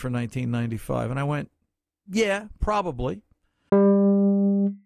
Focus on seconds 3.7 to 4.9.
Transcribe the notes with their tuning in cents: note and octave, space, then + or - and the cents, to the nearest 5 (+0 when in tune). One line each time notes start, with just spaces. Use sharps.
G3 +25